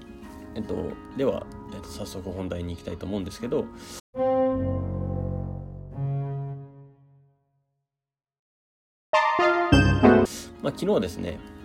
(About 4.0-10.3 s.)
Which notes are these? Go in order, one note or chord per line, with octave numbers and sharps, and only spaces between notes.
C4
F#1
C#3
D#5 A5 A#5 C6 D6
F4 D#5 F5
C2 G2 C#3 G6 E7
G#3 A3 B3 F#4 C5